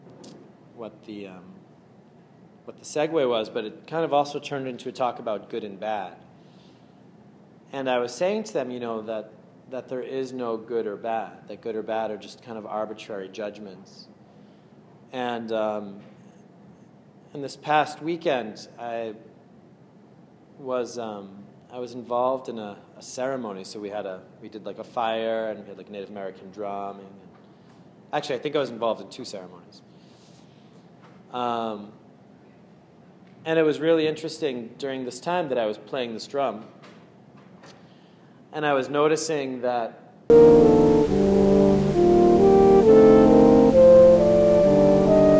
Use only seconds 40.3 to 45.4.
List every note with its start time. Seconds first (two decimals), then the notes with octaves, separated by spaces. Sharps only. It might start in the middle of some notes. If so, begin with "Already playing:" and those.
Already playing: F2 D#3 A#3 D4 A#4
40.61 A4
41.05 D2 D3 G3
41.94 F2 D#3 G3 A#3 F4
42.40 G4
42.84 F2 D3 A3 C4 D#4 A4
43.28 A#4
43.73 A2 F3 A3 C5
44.18 D5
44.62 D#2 D3 G3 D4
45.07 D#5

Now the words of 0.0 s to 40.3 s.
what the um, what the segue was, but it kind of also turned into a talk about good and bad. And I was saying to them, you know, that that there is no good or bad. That good or bad are just kind of arbitrary judgments. And um, in this past weekend, I was um, I was involved in a, a, ceremony. So we had a we did like a fire and we had like Native American drumming. And actually, I think I was involved in two ceremonies. Um, and it was really interesting during this time that I was playing this drum. And I was noticing that